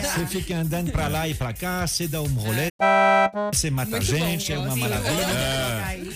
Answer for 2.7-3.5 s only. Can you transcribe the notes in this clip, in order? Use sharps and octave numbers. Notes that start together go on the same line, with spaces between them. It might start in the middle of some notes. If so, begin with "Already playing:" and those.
G3 E5 G5
G#3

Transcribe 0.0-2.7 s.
Você fica andando pra lá e pra cá, você dá um rolê, é.